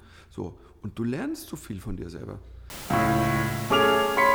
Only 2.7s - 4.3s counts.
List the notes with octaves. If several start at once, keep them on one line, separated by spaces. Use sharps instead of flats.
C#2 A2
A3 C#4 G#4 D6 F6 F7
C#5 B5 C6 B6 C#7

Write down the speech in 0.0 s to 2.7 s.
So. Und du lernst so viel von dir selber.